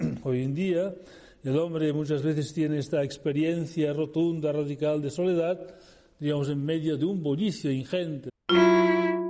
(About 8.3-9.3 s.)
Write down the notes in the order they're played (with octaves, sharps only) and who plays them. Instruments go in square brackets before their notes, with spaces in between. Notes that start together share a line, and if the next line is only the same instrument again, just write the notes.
[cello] F#3 E4 [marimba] F4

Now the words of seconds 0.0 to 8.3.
hoy en día el hombre muchas veces tiene esta experiencia rotunda, radical de soledad, digamos, en medio de un bullicio ingente